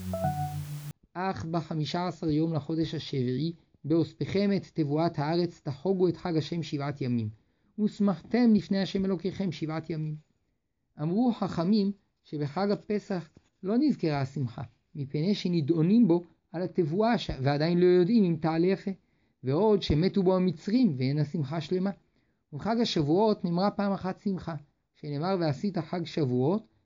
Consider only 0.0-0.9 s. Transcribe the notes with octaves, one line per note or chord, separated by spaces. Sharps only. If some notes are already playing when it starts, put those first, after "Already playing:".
Already playing: F#2 F#3
E5
D3 F#5